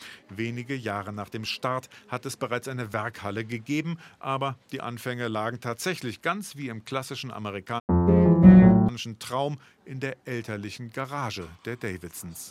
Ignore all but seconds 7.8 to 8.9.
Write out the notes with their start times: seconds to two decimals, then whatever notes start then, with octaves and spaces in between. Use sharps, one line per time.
7.89 F2
8.07 F3 G#3
8.25 E3
8.43 A#1 F#3
8.62 A2